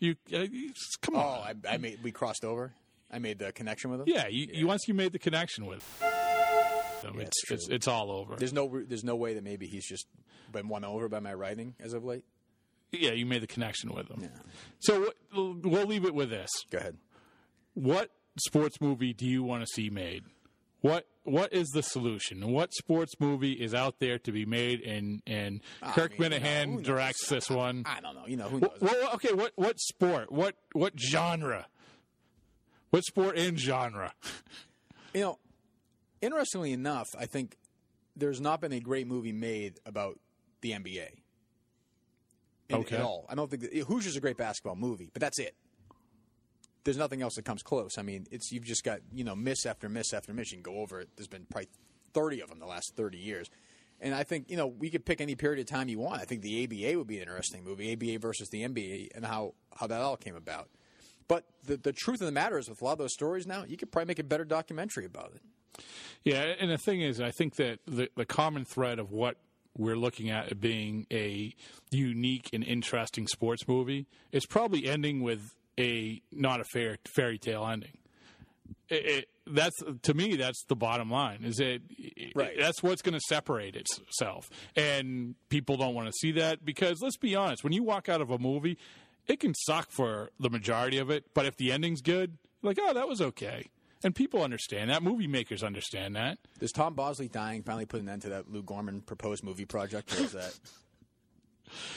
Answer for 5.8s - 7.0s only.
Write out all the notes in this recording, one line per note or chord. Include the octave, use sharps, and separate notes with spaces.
A4 F5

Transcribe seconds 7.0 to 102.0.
him, Yeah, it's, it's it's it's all over. There's no there's no way that maybe he's just been won over by my writing as of late. yeah, you made the connection with him. Yeah. So we'll leave it with this. Go ahead. What sports movie do you want to see made? What what is the solution? What sports movie is out there to be made? And and Kirk mean, you know, Minihane directs this one. I don't know. You know who knows? well, okay. What what sport? What what genre? What sport and genre? You know, interestingly enough, I think there's not been a great movie made about the NBA. In, Okay. At all. I don't think that, Hoosiers a great basketball movie, but that's it. There's nothing else that comes close. I mean, it's you've just got you know miss after miss after miss. You can go over it. There's been probably 30 of them the last 30 years. And I think you know we could pick any period of time you want. I think the ABA would be an interesting movie, ABA versus the NBA, and how how that all came about. But the the truth of the matter is, with a lot of those stories now, you could probably make a better documentary about it. Yeah, and the thing is, I think that the the common thread of what we're looking at being a unique and interesting sports movie is probably ending with a not a fair fairy tale ending. It, it, that's to me that's the bottom line is it Right. that's what's going to separate itself and people don't want to see that because let's be honest when you walk out of a movie it can suck for the majority of it but if the ending's good like oh that was okay and people understand that movie makers understand that Does Tom Bosley dying finally put an end to that Lou Gorman proposed movie project? Or is that